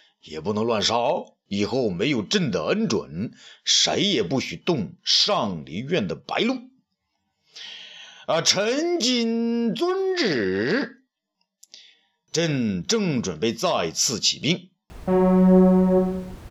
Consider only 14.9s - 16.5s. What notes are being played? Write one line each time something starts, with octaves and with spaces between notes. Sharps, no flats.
F#3